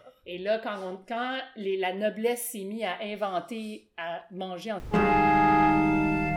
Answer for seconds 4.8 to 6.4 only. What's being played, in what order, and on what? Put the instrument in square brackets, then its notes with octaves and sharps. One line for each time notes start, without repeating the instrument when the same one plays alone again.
[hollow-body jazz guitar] D#3 G3 G#3 [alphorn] D#4 [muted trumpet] G#4 [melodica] F5 A5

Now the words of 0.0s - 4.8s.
Et là, quand, on- quand les- la noblesse s'est mise à inventer à manger en